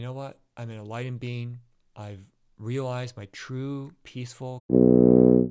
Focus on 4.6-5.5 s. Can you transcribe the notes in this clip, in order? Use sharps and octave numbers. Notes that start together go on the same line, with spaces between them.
B1